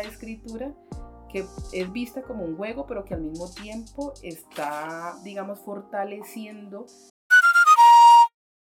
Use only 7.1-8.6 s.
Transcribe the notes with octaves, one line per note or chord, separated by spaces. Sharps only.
F#6
F6
F6
D#6
A#5